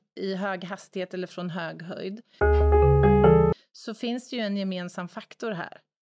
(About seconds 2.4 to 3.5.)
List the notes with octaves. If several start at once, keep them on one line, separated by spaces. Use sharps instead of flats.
D2 G#4
D2
G#4
C#3
G3 G#4
E3 A4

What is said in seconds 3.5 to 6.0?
så finns det ju en gemensam faktor här.